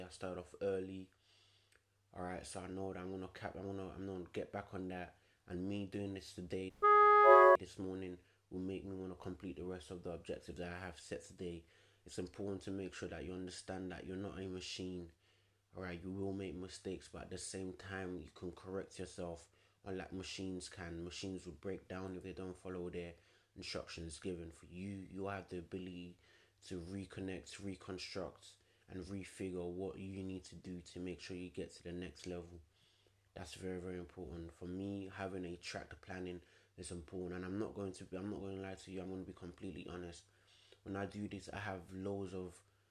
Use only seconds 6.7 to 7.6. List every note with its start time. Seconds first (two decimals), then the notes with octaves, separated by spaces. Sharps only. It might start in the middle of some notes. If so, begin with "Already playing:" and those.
6.83 G#4
7.25 F#4 C#5 E5 B5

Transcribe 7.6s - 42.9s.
this morning, will make me want to complete the rest of the objectives that I have set today. It's important to make sure that you understand that you're not a machine. Alright, you will make mistakes, but at the same time, you can correct yourself, unlike machines can. Machines will break down if they don't follow their instructions given. For you, you have the ability to reconnect, reconstruct, and refigure what you need to do to make sure you get to the next level. That's very, very important. For me, having a track planning is important, and I'm not going to be. I'm not going to lie to you. I'm going to be completely honest. When I do this, I have loads of